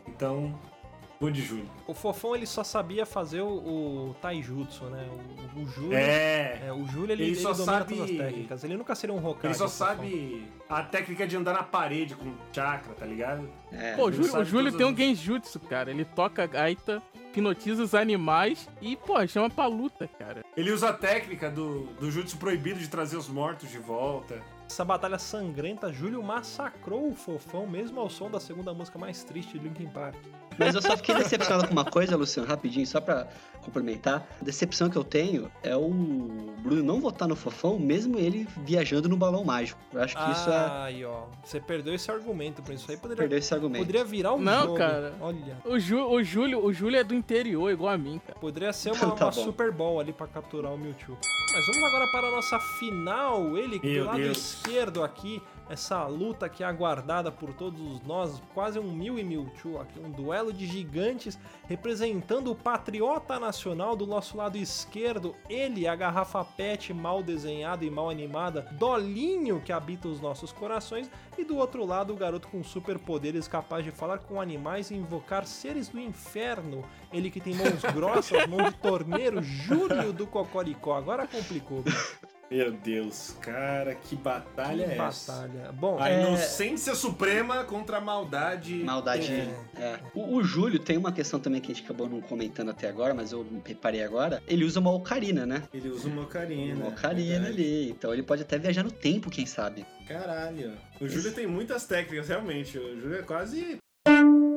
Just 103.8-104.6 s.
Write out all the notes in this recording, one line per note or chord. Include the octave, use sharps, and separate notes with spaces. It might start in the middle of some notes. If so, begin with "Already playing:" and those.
D4